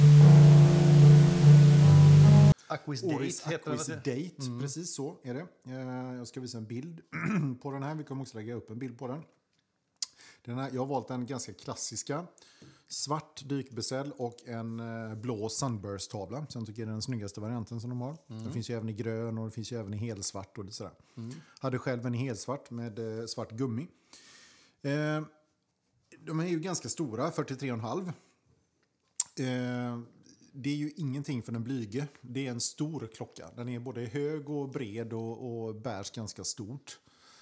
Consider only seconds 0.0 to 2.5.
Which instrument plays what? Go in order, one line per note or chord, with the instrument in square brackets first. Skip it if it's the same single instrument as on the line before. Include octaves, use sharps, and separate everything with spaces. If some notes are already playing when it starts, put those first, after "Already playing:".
Already playing: [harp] D3
F1
D3
D3
D3
G2
G#3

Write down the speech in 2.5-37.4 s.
Aquis Date Oris heter den, Aquis vet du? Date, precis så är det. Eh, Jag ska visa en bild på den här. Vi kommer också lägga upp en bild på den. Den här, jag har valt den ganska klassiska. Svart dykbesäll och en eh, blå Sunburst-tavla. Sen tycker jag det är den snyggaste varianten som de har. Den finns ju även i grön och det finns ju även i helsvart. Och lite sådär. Hade själv en helsvart med eh, svart gummi. Eh, de är ju ganska stora, 43,5. Eh, det är ju ingenting för den blyge. Det är en stor klocka. Den är både hög och bred och, och bärs ganska stort.